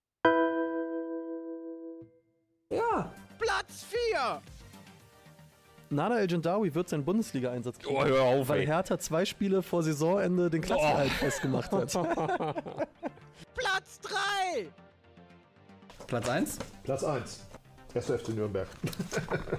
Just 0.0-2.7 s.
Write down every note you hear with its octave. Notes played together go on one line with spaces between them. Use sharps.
E4 B4 G6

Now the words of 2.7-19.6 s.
Ja. Platz 4. Nana El Gendawi wird seinen Bundesliga-Einsatz kriegen, Oh, hör auf, weil ey. Hertha zwei Spiele vor Saisonende den Klassenerhalt festgemacht hat. Platz 3. Platz 1 Platz 1. Erster FC Nürnberg.